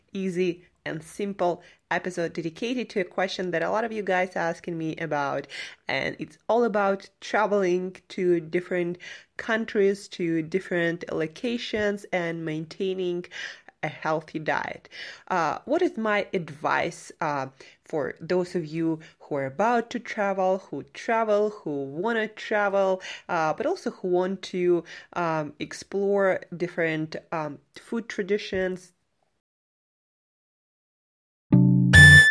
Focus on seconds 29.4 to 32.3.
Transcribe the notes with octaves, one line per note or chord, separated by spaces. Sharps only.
C3 F#3 D4
F2 D3 A6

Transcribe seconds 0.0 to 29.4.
easy, and simple episode dedicated to a question that a lot of you guys are asking me about. And it's all about traveling to different countries, to different locations, and maintaining a healthy diet. Uh, what is my advice uh, for those of you who are about to travel, who travel, who want to travel, uh, but also who want to um, explore different um, food traditions,